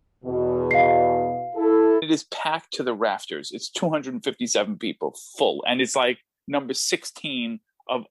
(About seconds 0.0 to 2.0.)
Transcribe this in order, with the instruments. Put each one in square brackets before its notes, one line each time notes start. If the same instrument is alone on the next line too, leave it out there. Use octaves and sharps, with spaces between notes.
[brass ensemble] E2 B2
[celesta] F5 C7
[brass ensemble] E4 A4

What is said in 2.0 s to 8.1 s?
it is packed to the rafters. It's 257 people full, and it's like number 16 of